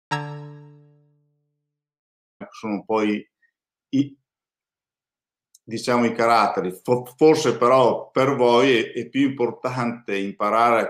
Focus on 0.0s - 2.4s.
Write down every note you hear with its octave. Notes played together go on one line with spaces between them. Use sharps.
D3 A#5 E6 G#6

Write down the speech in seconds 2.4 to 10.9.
che sono poi i, diciamo i caratteri forse però per voi è, è, più importante imparare a